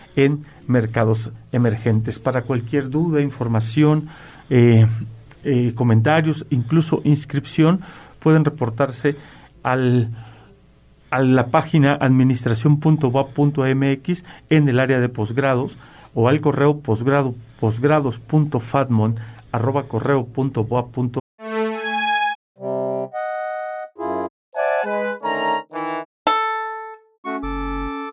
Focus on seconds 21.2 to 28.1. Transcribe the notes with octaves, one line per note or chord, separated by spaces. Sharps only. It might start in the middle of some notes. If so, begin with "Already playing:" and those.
A3
G#5
C3 G3
D#5 F#5
F#2 E4 F4 G#4
C5 D5 E5 F#5 G#5 A5
G#3 B4
D3 D#3 A3 C#4 A#5
D#3 E3
A4
A3 C#4 F#4 C#6
F#1 A4 D6